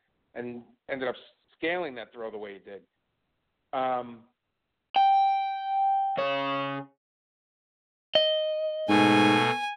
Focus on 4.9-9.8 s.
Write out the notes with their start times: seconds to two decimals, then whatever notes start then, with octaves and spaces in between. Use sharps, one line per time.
4.96 G5
6.17 C#3 C#5
8.15 D#5
8.89 G#2 B2 A3 G#5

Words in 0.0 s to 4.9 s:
and ended up scaling that throw the way he did. Um,